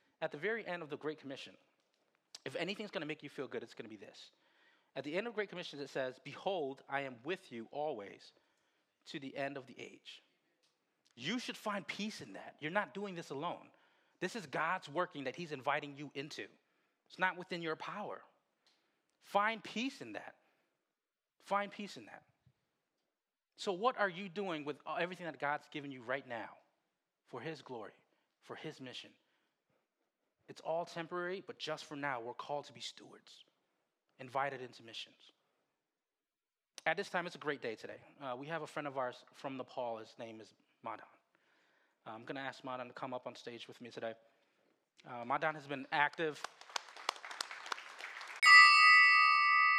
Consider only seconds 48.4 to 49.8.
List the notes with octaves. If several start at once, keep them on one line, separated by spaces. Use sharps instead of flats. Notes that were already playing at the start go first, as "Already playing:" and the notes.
D6 D#6 B6 C#7